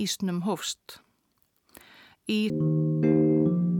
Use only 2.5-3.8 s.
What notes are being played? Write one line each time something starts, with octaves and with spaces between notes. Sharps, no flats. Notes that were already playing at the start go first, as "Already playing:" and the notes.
Already playing: D#3 A#3 D#4 G4 C5
D#3
A#3 D#4 G4 C5
F3